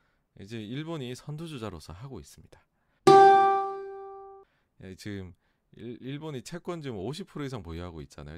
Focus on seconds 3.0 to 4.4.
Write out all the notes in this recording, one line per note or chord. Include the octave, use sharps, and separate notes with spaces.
G4